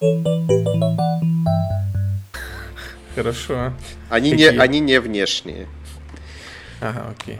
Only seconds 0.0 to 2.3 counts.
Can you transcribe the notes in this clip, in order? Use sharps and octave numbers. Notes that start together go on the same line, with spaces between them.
E3 A4 C#5
E3 B4 D5
A2 G4 B4
B4 D5
E3
C#5 E5
E3 D5 F#5
E3
G2 E5 G5
G2
G2